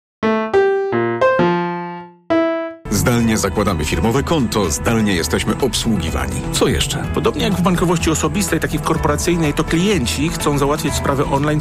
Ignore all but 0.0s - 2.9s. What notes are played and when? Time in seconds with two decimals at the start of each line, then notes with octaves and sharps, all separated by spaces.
0.23 A3
0.54 G4
0.92 A#2
1.21 C5
1.39 F3
2.30 E4